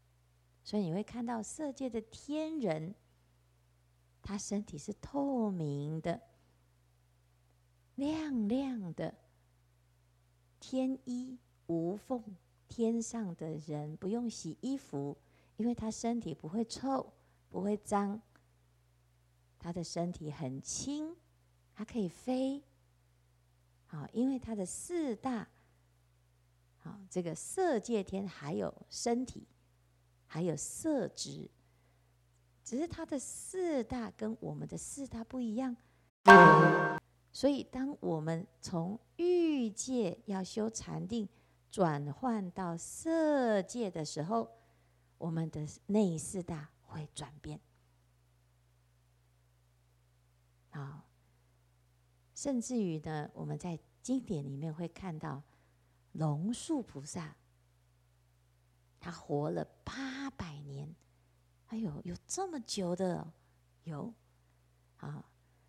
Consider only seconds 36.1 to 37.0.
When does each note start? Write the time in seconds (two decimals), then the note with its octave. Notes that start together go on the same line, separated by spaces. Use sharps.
36.28 G3 F5 A#5 C#6 G6
36.36 F3
36.44 D#3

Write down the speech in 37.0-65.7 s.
所以，当我们从欲界要修禅定，转换到色界的时候，我们的内四大会转变。好，甚至于呢，我们在经典里面会看到龙树菩萨，他活了八百年，哎呦，有这么久的，有，啊。